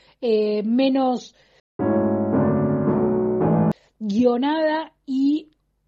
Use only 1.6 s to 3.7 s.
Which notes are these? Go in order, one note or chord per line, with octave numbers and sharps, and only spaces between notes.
G#2 F#3 A3 C#4 E4
G#1 F#2 D3 A3 D4
B1 B2 F#3 A3
A1 G#2 E3 A3 D4